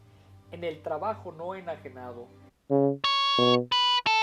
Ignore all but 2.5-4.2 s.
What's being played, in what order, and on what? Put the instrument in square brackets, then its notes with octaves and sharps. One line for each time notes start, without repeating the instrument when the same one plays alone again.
[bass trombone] C#3
[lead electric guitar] C#5
[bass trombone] B2
[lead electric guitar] B4
A4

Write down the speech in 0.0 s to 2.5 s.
En el trabajo no enajenado,